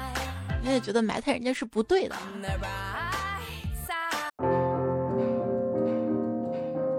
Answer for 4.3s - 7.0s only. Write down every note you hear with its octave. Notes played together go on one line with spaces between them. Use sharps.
F2 C3 F3
F2 C3 F3
A#2 G3 C4
A#2 G3 C4
A#2 G3 C4 D#4
A#2 G3 C4 D#4
D#3 C4 D#4
D#3 C4 D#4